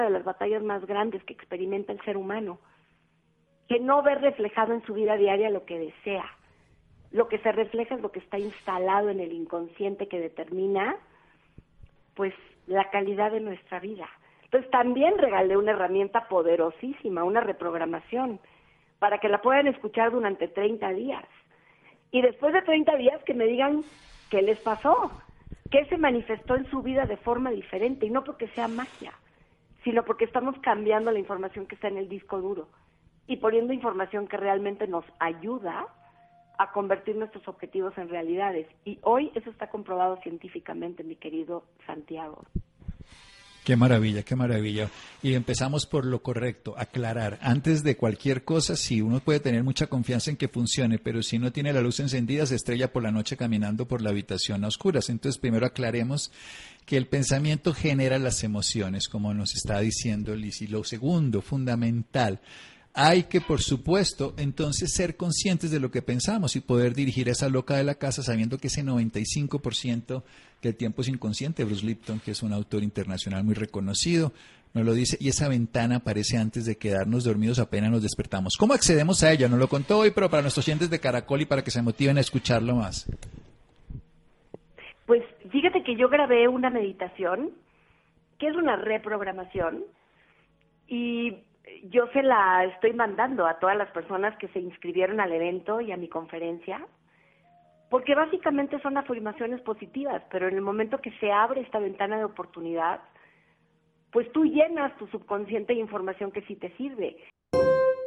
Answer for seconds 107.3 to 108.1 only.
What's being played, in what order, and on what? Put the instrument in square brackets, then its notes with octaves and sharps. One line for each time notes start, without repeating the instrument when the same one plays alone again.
[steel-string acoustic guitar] C5